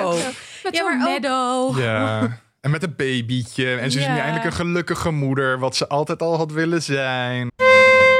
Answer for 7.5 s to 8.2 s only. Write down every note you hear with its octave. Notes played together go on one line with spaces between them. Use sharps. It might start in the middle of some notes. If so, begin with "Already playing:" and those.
C5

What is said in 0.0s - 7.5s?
ook zo. Met zo'n meadow. Ja. En met een babytje. En ze is nu eindelijk een gelukkige moeder. Wat ze altijd al had willen zijn.